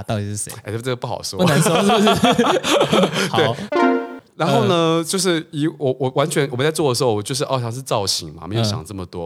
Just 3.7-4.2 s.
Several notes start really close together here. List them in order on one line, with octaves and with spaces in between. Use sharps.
D4 F4 A#4 C4